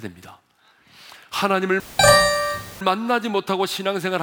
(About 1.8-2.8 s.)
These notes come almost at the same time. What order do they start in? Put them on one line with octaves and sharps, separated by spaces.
G5 D5 A#5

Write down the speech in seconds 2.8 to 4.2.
만나지 못하고 신앙생활